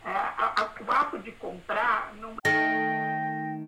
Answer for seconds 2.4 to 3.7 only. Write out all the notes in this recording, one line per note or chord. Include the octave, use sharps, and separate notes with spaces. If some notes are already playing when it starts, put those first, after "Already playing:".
D#3 A3 G5 A#6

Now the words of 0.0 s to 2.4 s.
É, o ato de comprar não